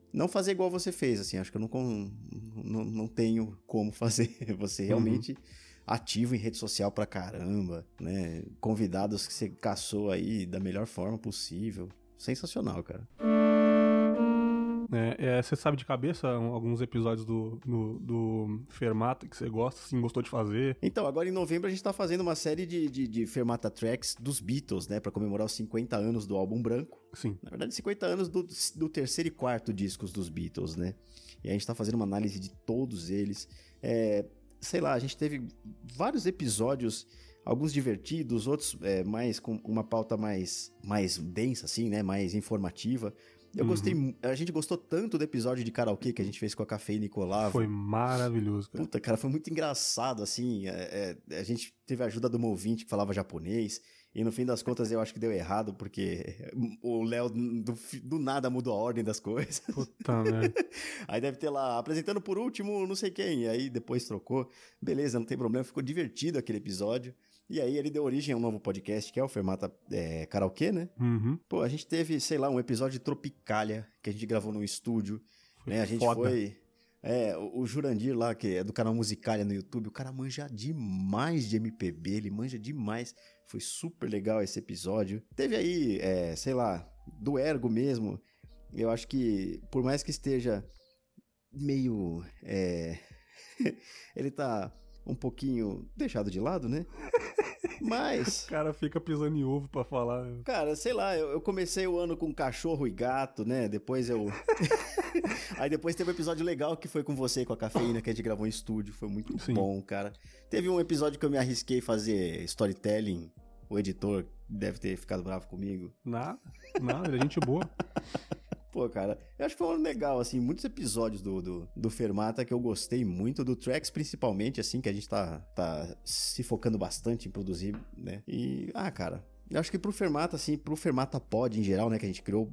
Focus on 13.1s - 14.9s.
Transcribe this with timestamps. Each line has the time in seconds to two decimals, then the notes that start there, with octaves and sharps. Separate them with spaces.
13.22 A3 D4
14.16 A#3